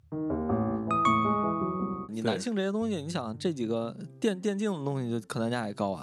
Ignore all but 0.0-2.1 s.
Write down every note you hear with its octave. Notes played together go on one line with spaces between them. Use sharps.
D#3
D#2
A1
A2
E3 D#6
A2 C#6
G#3
E3
F#3
C2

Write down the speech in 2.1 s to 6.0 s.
你男性这些东西，你想这几个电电竞的东西，就客单价还高啊。